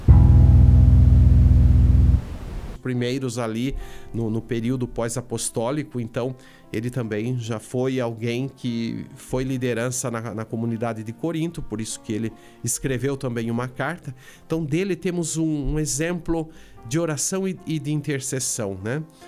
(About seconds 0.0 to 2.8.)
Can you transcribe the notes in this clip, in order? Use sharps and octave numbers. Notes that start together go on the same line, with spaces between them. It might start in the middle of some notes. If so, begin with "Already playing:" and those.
B1 E2 G2 E3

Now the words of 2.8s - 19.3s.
primeiros ali no, no período pós-apostólico, então ele também já foi alguém que foi liderança na, na, comunidade de Corinto, por isso que ele escreveu também uma carta. Então, dele temos um, um exemplo de oração e, e de intercessão, né?